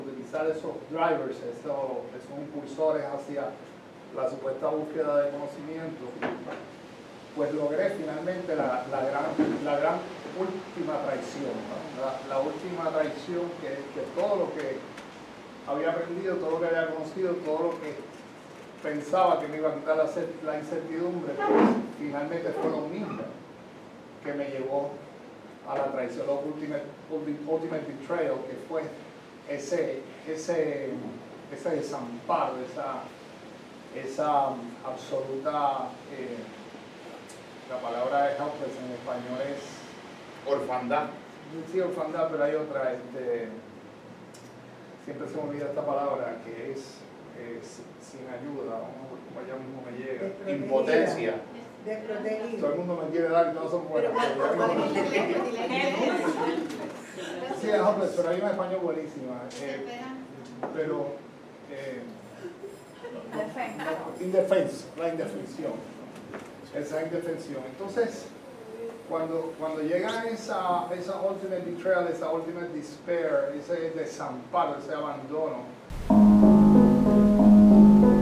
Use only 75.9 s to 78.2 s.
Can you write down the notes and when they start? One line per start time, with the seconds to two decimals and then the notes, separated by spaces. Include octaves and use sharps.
76.10 G#2
76.42 G#1
76.75 B3
77.06 G#3
77.39 G#2
77.71 G#1
78.03 B3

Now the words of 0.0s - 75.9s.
utilizar esos drivers, esos, esos impulsores hacia la supuesta búsqueda de conocimiento, pues logré finalmente la, la gran, la gran última traición, ¿no? la, la última traición que, que todo lo que había aprendido, todo lo que había conocido, todo lo que pensaba que me iba a quitar la, la incertidumbre, pues finalmente fue lo mismo que me llevó a la traición, lo ultimate, ulti- ultimate betrayal, que fue ese, ese, ese desamparo, esa, esa absoluta, eh, la palabra es helpless en español es, Orfandad. sí, orfandad, pero hay otra, este, siempre se me olvida esta palabra, que es, es sin ayuda, como como ella mismo me llega. Desprotegida. Todo el mundo me quiere dar y todos son buenos. Sí, es helpless, pero hay una español buenísima. eh, pero eh, indefenso, la indefensión. Esa indefensión. Entonces, cuando, cuando llega esa, esa ultimate betrayal, esa ultimate despair, ese desamparo, ese abandono,